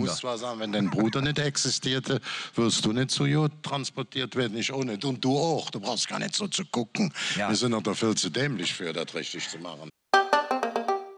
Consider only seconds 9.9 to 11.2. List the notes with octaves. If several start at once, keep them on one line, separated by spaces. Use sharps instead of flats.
G4
D4
C4
A#3
A#3
G4